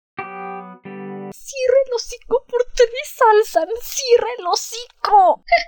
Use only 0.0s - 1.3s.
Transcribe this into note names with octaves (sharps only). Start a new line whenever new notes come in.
F#3 B3 G4
D3 G3 B3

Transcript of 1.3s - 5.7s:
Cierra el hocico por tres, Alzan, cierra el hocico.